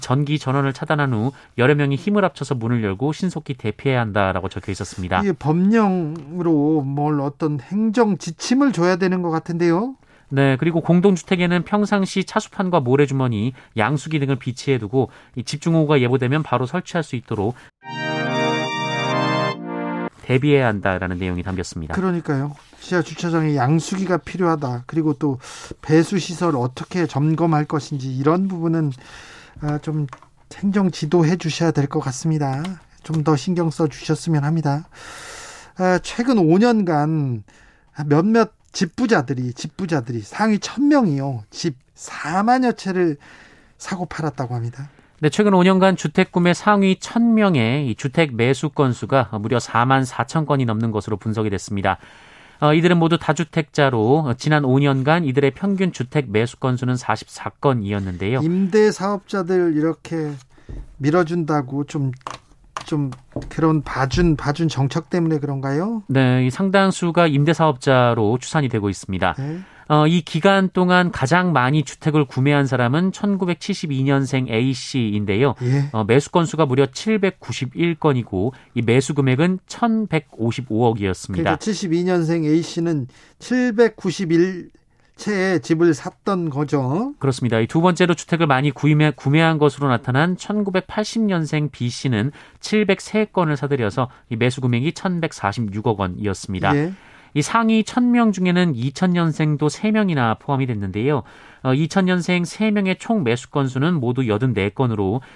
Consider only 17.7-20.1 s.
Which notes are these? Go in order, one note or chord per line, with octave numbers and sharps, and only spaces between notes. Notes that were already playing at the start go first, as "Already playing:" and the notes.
C3 D#3 A#3 D#4 G5 A#5
A#5 D6
C3 D#3 G3 A#3 D#4
A5 C6
F3 A#3 D4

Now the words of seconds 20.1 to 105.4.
대비해야 한다라는 내용이 담겼습니다. 그러니까요. 지하 주차장에 양수기가 필요하다. 그리고 또 배수 시설 어떻게 점검할 것인지 이런 부분은 아, 좀 행정 지도해 주셔야 될것 같습니다. 좀더 신경 써 주셨으면 합니다. 아, 최근 5년간 몇몇 집부자들이 집부자들이 상위 1000명이요. 집 4만여 채를 사고 팔았다고 합니다. 네, 최근 5년간 주택 구매 상위 1000명의 주택 매수 건수가 무려 4만 4천 건이 넘는 것으로 분석이 됐습니다. 어, 이들은 모두 다주택자로 지난 5년간 이들의 평균 주택 매수 건수는 44건이었는데요. 임대 사업자들 이렇게 밀어준다고 좀좀 그런 봐준 봐준 정책 때문에 그런가요? 네, 상당수가 임대 사업자로 추산이 되고 있습니다. 네. 어, 이 기간 동안 가장 많이 주택을 구매한 사람은 1972년생 A 씨인데요. 예. 어, 매수 건수가 무려 791건이고 이 매수 금액은 1,155억이었습니다. 그러니까 72년생 A 씨는 791 채의 집을 샀던 거죠. 그렇습니다. 이두 번째로 주택을 많이 구매, 구매한 것으로 나타난 1980년생 B 씨는 703건을 사들여서 이 매수 금액이 1,146억 원이었습니다. 예. 이 상위 1000명 중에는 2000년생도 3명이나 포함이 됐는데요. 어, 2000년생 3명의 총 매수 건수는 모두 84건으로